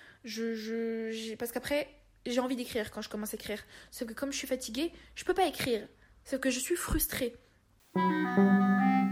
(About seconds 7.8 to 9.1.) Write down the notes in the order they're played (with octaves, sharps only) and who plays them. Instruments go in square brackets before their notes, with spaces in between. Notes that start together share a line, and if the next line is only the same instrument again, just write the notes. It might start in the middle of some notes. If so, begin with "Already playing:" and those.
[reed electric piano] F#3 [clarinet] E4
[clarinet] D#4
B3
[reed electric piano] G3 [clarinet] B3
[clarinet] B3
C4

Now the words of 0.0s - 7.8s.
je, je parce qu'après j'ai envie d'écrire quand je commence à écrire. Sauf que comme je suis fatiguée je peux pas écrire c'est que je suis frustrée.